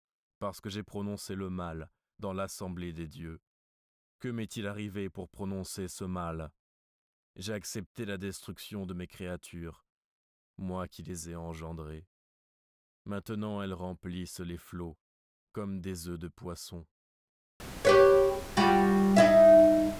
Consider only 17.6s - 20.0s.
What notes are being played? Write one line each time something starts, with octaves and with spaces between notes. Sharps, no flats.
G4 B4 C#5
G3 F4 F#4
D#4 E4 E5